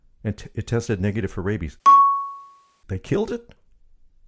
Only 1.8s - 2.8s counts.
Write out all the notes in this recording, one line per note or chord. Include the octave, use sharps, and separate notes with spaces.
C#6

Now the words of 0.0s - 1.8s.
and t- it tested negative for rabies.